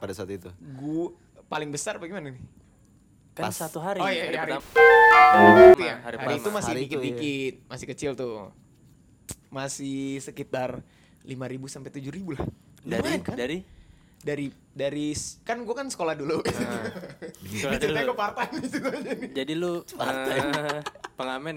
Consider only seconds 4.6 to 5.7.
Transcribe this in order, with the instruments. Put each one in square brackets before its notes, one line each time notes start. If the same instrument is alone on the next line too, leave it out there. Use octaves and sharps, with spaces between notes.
[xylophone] A#4 G5 [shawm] C5
[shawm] A5
[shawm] F4 [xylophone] F#5 D6 E6
[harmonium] A2 G#3 F4 [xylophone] C5 [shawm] A5
[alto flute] F#4 [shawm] A#4 [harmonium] E5 F5